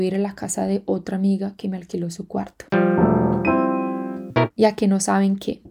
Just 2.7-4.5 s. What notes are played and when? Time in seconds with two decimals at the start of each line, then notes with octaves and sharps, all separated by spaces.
2.72 F3 G3
2.98 E1 A3
3.45 C4 E4 D#7
4.36 B2 E4 A#4